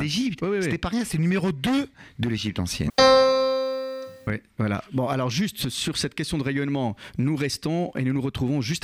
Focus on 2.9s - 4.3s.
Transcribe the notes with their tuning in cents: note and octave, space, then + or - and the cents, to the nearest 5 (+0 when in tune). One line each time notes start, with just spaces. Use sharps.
C4 +10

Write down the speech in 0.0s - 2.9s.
d'Égypte. Oui, oui, C'était pas rien, c'est le numéro 2 de l'Égypte ancienne.